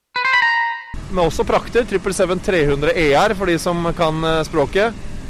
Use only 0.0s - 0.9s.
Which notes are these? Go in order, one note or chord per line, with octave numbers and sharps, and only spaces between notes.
B4
C5
B5
A#5